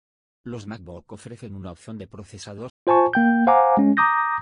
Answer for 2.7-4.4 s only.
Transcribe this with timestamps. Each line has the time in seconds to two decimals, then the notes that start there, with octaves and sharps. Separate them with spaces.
2.87 F4 C5 G#5 A5 C#6
3.13 A#3 G5 G6
3.47 C5 F5 F#5 G#5 A#5 D6
3.77 G#3 C#4
3.97 A#5 D6 D#6 G6 A#6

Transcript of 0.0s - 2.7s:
Los MacBook ofrecen una opción de procesador